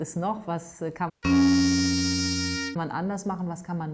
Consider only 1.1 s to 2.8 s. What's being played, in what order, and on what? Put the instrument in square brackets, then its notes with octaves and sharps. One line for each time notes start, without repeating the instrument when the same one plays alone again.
[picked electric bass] F2 [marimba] C#4 [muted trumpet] A#4